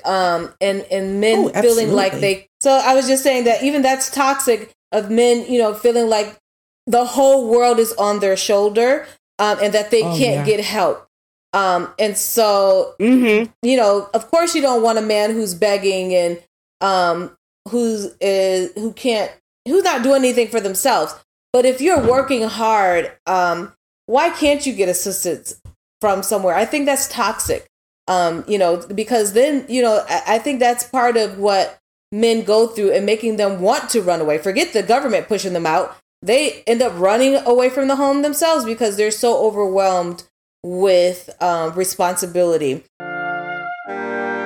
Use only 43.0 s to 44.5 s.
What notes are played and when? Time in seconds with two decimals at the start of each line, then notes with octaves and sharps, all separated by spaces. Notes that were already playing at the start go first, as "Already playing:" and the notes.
Already playing: D3 F3 D4 F5
43.85 A#2 G3 A#3 D4 G5